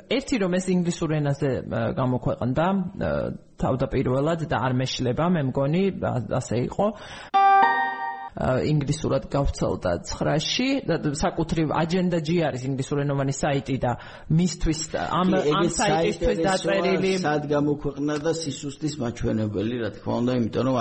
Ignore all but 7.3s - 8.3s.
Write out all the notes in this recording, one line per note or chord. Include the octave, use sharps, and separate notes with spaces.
G4
A#5